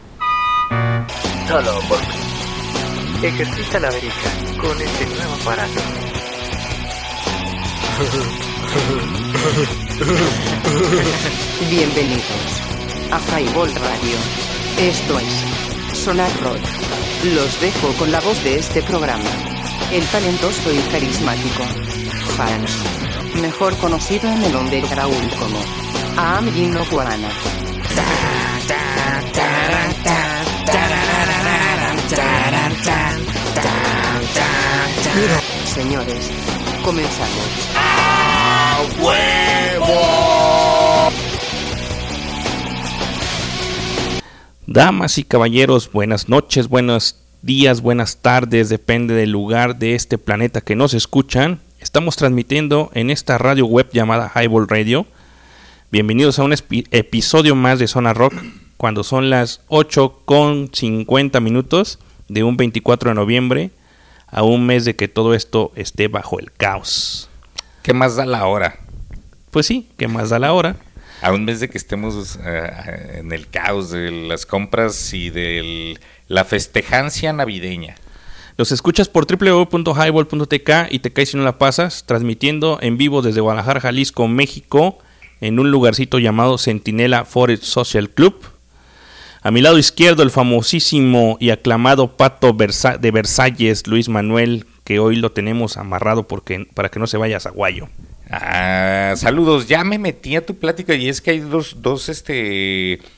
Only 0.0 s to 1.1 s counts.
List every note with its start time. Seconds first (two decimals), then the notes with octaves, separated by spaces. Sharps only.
0.20 B5 D#6
0.71 A#2 F#4 D5 D#5